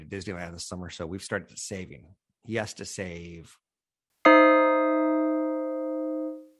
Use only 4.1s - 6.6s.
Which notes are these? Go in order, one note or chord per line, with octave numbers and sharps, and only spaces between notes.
D#4 C5 E5 D#6 C7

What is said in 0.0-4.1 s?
go to Disneyland this summer. So we've started saving. He has to save